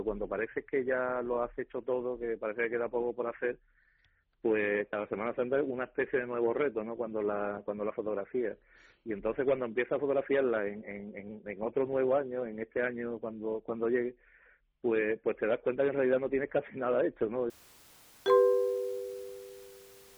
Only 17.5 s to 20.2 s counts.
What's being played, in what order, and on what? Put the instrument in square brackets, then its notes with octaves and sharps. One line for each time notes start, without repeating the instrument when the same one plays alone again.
[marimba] G4 B4 C6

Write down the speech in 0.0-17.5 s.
Cuando parece que ya lo has hecho todo, que parece que queda poco por hacer, pues cada Semana Santa es una especie de nuevo reto, ¿no? Cuando la, cuando la fotografía. Y entonces cuando empieza a fotografiarla en, en, en, otro nuevo año, en este año cuando, cuando llegue, pues, pues te das cuenta que en realidad no tienes casi nada hecho, ¿no?